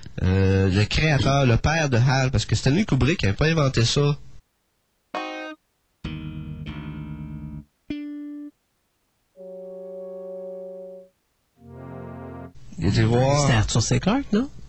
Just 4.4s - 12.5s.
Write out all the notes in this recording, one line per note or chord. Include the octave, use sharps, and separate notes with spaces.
C4 D#4 F#4
G1 D#2 D#3
G#1 D2 D#3
D4
F#3 G4 C#5
F2 C3 A#3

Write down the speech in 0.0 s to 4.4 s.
Euh, le créateur, le père de HAL, parce que Stanley Kubrick n'avait pas inventé ça.